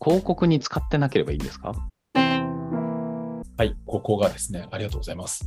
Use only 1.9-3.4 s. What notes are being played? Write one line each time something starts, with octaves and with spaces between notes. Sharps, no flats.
E2 C3 E3 C4
E3 A#3 E4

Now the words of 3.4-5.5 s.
はい、ここがですね、ありがとうございます。